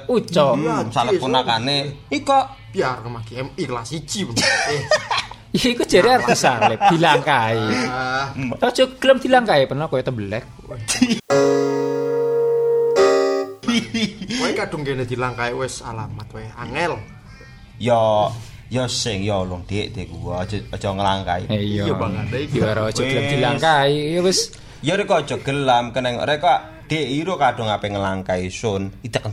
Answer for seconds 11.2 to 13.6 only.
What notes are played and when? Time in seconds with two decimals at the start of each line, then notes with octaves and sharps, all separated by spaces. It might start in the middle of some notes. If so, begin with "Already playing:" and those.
11.30 C#3 B3 C#4 A#4
12.96 C#4 G4 D#5